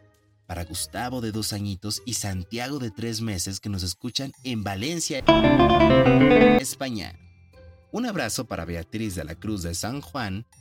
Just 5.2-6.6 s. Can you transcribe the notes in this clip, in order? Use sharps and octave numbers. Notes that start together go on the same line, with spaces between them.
D2 E4
C3 D4
D2 F4
F4
D2
E4
C3 C4
C3 B3
D3 C4
B3
A3
B3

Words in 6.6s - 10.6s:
España. Un abrazo para Beatriz de la Cruz de San Juan,